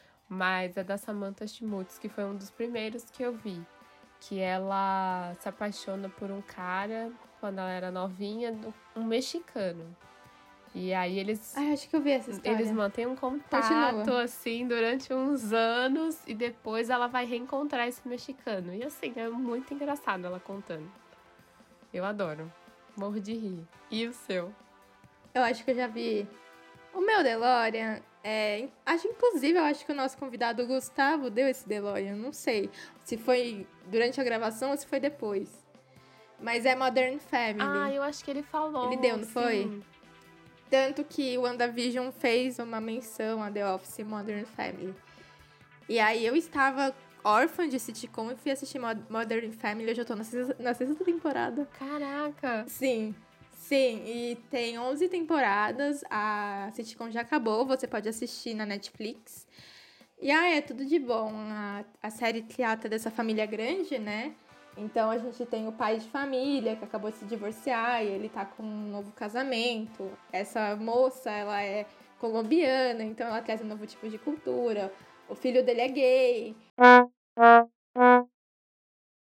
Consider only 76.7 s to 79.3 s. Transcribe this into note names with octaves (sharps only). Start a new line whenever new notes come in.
B3
A#3
B3